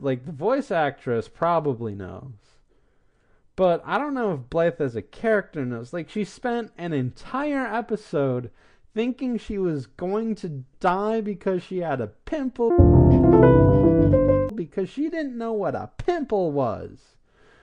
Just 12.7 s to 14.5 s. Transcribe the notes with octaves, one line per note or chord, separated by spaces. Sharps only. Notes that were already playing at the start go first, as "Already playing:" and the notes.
Already playing: F4
E1
C2
C3
E3 F4
A4
C2 B4
G1
G2
E3
G1
G1 C5
C5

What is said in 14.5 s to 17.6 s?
because she didn't know what a pimple was.